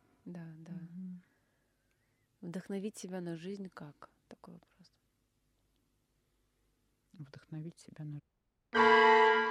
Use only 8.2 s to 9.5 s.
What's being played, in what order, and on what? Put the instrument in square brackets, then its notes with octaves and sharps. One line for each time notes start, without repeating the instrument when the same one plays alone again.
[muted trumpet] A#3 [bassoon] A4 [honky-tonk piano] A5 C#6 G6 [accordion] B5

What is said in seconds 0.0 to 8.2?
да, да. Мгм. Вдохновить себя на жизнь как? Такой вопрос. Вдохновить себя на